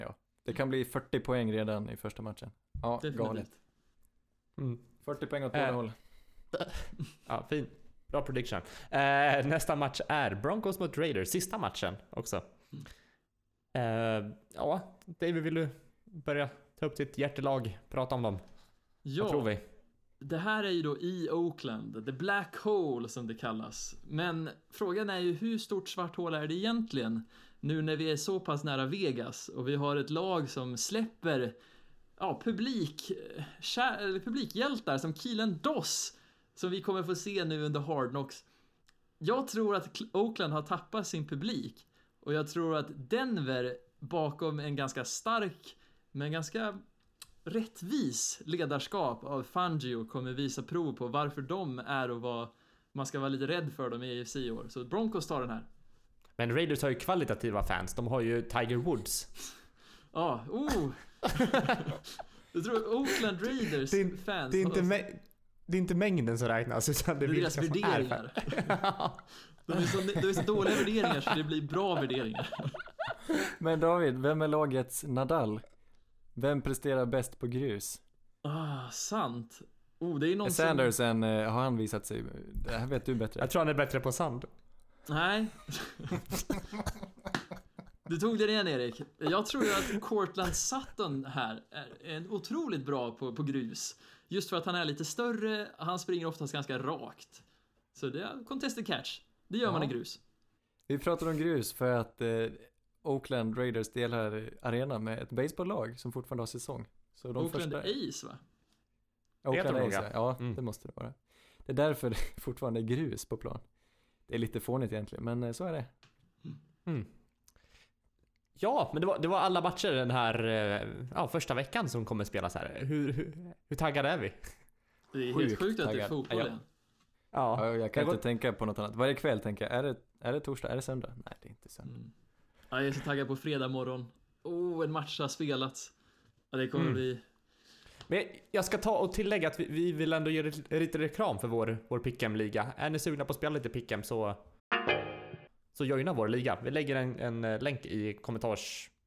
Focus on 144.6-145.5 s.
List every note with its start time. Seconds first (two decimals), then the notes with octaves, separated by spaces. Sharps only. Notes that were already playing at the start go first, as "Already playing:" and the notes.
144.72 G#3 A#3 F4 F#4 A#4 F5
144.87 G#1 D2 G#4 D5 G5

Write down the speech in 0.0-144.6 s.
jag. Det kan bli 40 poäng redan i första matchen. Ja, galet. Definitivt. Mm. 40 poäng åt Äh. båda håll. Ja, fin. Bra prediction. Eh, nästa match är Broncos mot Raiders, sista matchen också. Eh, ja, David vill du börja ta upp ditt hjärtelag, prata om dem? Vad tror Ja, vi? det här är ju då i Oakland, the black hole som det kallas. Men frågan är ju hur stort svart hål är det egentligen? Nu när vi är så pass nära Vegas och vi har ett lag som släpper ja, publik, eh, kär, publikhjältar som Keelan Doss som vi kommer få se nu under Hard Knocks. Jag tror att Oakland har tappat sin publik och jag tror att Denver bakom en ganska stark men ganska rättvis ledarskap av Fangio kommer visa prov på varför de är och vad man ska vara lite rädd för dem i AFC i år. Så Broncos tar den här. Men Raiders har ju kvalitativa fans. De har ju Tiger Woods. Ja, oh! jag tror Oakland Raiders Det är- fans Det är inte, mä- det är inte mängden som räknas utan det det är deras som är värderingar. De är, så, de är så dåliga värderingar så det blir bra värderingar. Men David, vem är lagets Nadal? Vem presterar bäst på grus? Ah, sant. Oh, det är någon Är som... Sanderson, eh, har han visat sig? Det här vet du bättre. Jag tror han är bättre på sand. Nej. Du tog den igen Erik. Jag tror ju att Cortland Sutton här är en otroligt bra på, på grus. Just för att han är lite större, han springer oftast ganska rakt. Så det är contested catch. Det gör man i Ja. grus. Vi pratar om grus för att eh, Oakland Raiders delar arena med ett baseballlag som fortfarande har säsong. Så de Oakland första... Ace va? Oakland Ace, ja. ja, Mm. det måste det vara. Det är därför det fortfarande är grus på plan. Det är lite fånigt egentligen, men eh, så är det. Mm. Ja, men det var, det var alla matcher den här eh, ja, första veckan som kommer spelas här. Hur, hur, hur taggade är vi? Det är helt Sjukt sjukt att det är fotboll Ja. Ja, Ja, jag kan var- inte tänka på något annat. Varje kväll tänker jag, är det, är det torsdag? Är det söndag? Nej, det är inte söndag. Mm. Ja, jag är så taggad på fredag morgon. Oh, en match har spelats. Ja, det kommer Mm. bli... Men jag ska ta och tillägga att vi, vi vill ändå ge lite reklam för vår, vår Pick'em-liga. Är ni sugna på att spela lite Pick'em så,